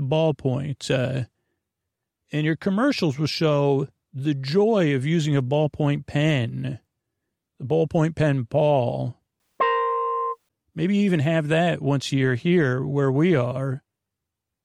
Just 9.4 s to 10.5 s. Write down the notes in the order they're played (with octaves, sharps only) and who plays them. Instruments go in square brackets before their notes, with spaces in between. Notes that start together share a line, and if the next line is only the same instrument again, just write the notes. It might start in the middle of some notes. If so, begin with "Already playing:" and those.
[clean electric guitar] A#4 C5